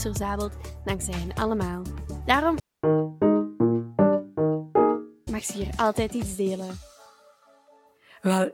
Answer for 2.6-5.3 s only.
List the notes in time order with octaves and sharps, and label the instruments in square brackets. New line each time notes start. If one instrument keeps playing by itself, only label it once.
[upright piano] D#3
G#3 D#4
A#2
G3 D4
D#3
A#3 D#4 G#4